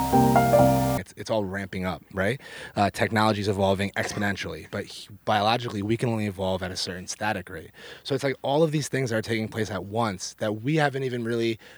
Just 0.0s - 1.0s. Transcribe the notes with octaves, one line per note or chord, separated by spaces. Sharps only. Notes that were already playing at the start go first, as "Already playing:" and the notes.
Already playing: C2 A#5
C3 G3 A#3 G5
F5
D5
C2 F5